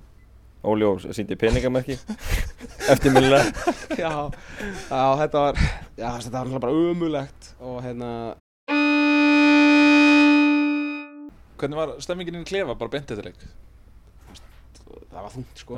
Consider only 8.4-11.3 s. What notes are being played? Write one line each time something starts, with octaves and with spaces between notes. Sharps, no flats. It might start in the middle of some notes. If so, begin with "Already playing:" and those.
D4 D#6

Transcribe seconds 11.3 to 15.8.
Hvernig var stemmingin inn í klefa bara beint eftir leik? það var þungt sko.